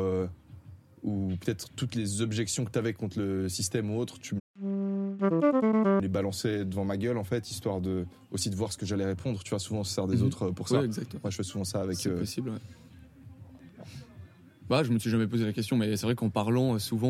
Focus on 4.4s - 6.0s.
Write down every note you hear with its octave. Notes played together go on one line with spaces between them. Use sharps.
G3
G3
E3
D4
C4
A3
A3
G3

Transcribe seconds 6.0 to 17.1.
les balançais devant ma gueule, en fait, histoire de aussi de voir ce que j'allais répondre. Tu vois, souvent, on se sert des Mhm. autres euh, pour ça. Ouais, exact. Moi, je fais souvent ça avec. C'est euh, possible. Bah, je me suis jamais posé la question, mais c'est vrai qu'en parlant, euh, souvent,